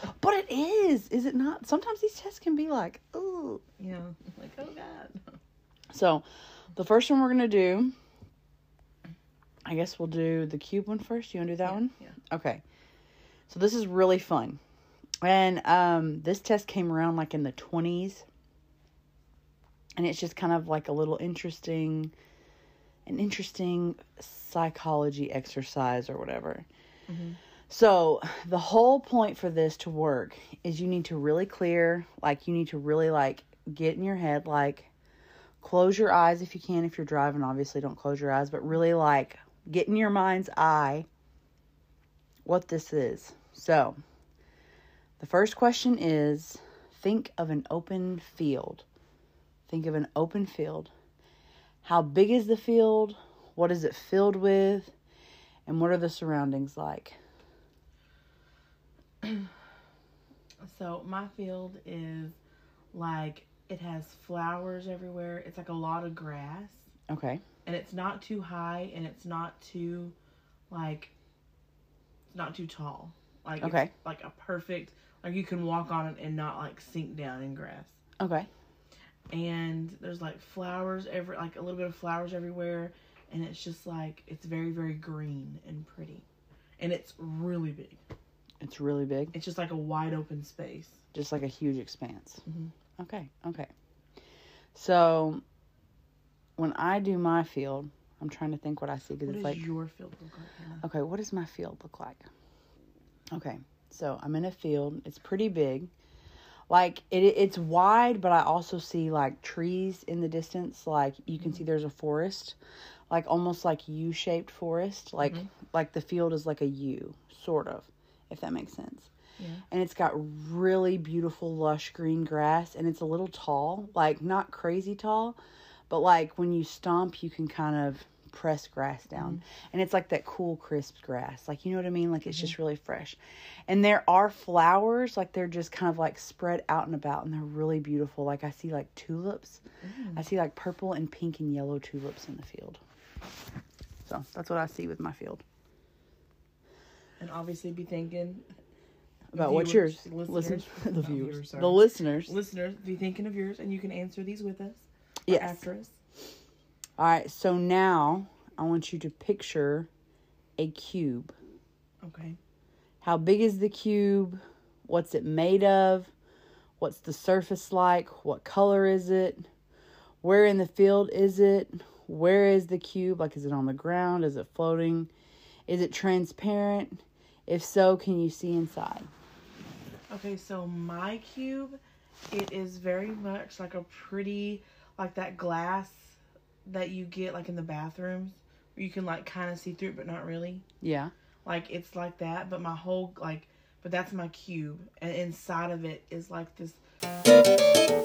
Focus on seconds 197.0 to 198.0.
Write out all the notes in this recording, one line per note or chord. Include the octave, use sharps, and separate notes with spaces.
F3
D2 B3 F4 A#4 D5 F5
G3 B3
D2 C#5 D5
E4 A4 D#5
E2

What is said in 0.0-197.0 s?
But it is, is it not? Sometimes these tests can be like, ooh. yeah. Like, oh God. So, the first one we're gonna do, I guess we'll do the cube one first. You wanna do that one? Yeah. Okay. So this is really fun. And um this test came around like in the 20s. And it's just kind of like a little interesting an interesting psychology exercise or whatever. Mhm. So, the whole point for this to work is you need to really clear, like you need to really like get in your head like close your eyes if you can if you're driving obviously don't close your eyes but really like get in your mind's eye what this is so the first question is think of an open field think of an open field how big is the field what is it filled with and what are the surroundings like So my field is like it has flowers everywhere. It's like a lot of grass, okay and it's not too high, and it's not too like it's not too tall. Like Okay. like a perfect like you can walk on it and not like sink down in grass. okay And there's like flowers every like a little bit of flowers everywhere, and it's just like it's very very green and pretty, and it's really big. it's really big It's just like a wide open space. just like a huge expanse. Mhm. Okay, okay. So when I do my field, I'm trying to think what I see because it's like, your field look like, Hannah? okay, what does my field look like? Okay, so I'm in a field. It's pretty big. Like it, it's wide, but I also see like trees in the distance. Like you can mm-hmm. see there's a forest, like almost like U-shaped forest. Like mm-hmm. like the field is like a U, sort of, if that makes sense Yeah. and it's got really beautiful lush green grass and it's a little tall like not crazy tall but like when you stomp you can kind of press grass down. Mm-hmm. And it's like that cool crisp grass. Like you know what i mean? Like it's just mm-hmm. really fresh. And there are flowers like they're just kind of like spread out and about and they're really beautiful. Like i see like tulips. Mm. I see like purple and pink and yellow tulips in the field. So that's what i see with my field. And obviously be thinking about what's yours. Listeners. Listen, the viewers, viewers, the listeners. Listeners, be thinking of yours and you can answer these with us. yes. After us. All right, so now I want you to picture a cube. Okay. How big is the cube? What's it made of? What's the surface like? What color is it? Where in the field is it? Where is the cube? Like, is it on the ground? Is it floating? Is it transparent? If so, can you see inside? Okay, so my cube, it is very much like a pretty, like that glass that you get like in the bathrooms, where you can like kind of see through it, but not really. Yeah. Like it's like that, but my whole like, but that's my cube, and inside of it is like this.